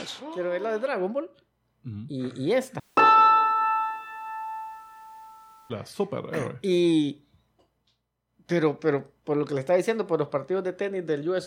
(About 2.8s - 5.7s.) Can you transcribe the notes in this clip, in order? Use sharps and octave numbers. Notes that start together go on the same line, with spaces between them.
A5 E6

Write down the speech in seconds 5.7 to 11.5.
La superhéroe. Y. Pero, pero, por lo que le estaba diciendo, por los partidos de tenis del US